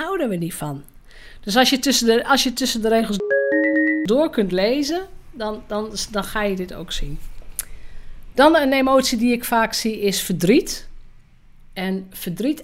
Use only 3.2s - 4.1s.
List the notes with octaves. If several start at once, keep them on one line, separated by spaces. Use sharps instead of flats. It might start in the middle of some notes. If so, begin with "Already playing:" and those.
Already playing: G#4
C#5 G#6
D#4 A#6
B6
D#4 A#6
B6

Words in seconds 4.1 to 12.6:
door kunt lezen, dan, dan, dan ga je dit ook zien. Dan een emotie die ik vaak zie is verdriet. En verdriet